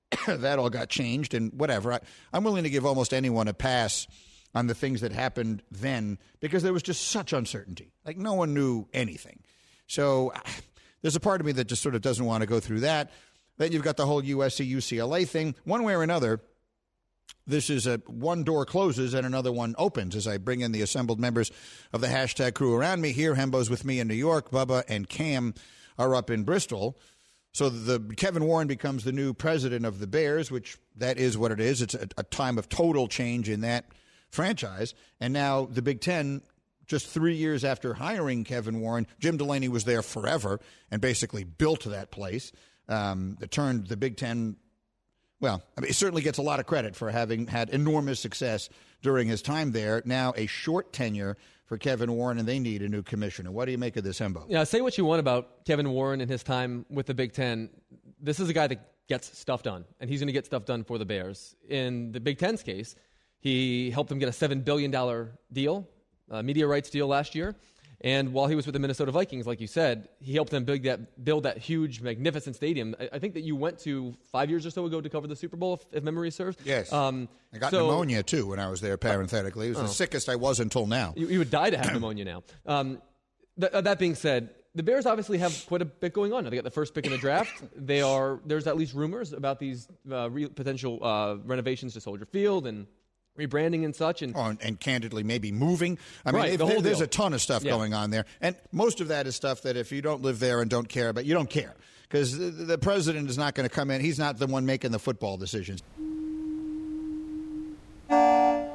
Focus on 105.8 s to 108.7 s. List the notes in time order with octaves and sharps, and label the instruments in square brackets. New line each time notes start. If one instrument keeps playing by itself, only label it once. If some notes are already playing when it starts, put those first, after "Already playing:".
[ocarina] D#4
[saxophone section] A#3 D4 [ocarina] F#5